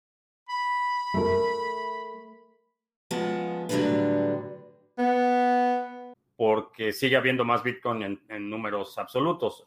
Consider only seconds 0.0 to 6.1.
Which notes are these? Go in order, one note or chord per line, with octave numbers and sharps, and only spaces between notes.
B5
A3 A#4
F3 G#3 B3 C#4 A5
A2 D3 F#3 G3 D4 B4
B3